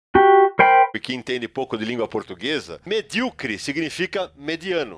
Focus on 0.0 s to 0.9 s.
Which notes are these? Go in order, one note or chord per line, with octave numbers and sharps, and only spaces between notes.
F#4 G4
A#4 C5 G5 B5